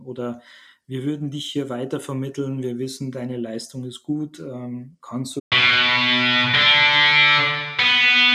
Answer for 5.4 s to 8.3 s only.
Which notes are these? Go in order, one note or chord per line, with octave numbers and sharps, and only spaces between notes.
B2
D3 D4
B3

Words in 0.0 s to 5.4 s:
Oder wir würden dich hier weiter vermitteln, wir wissen, deine Leistung ist gut, ähm, kannst du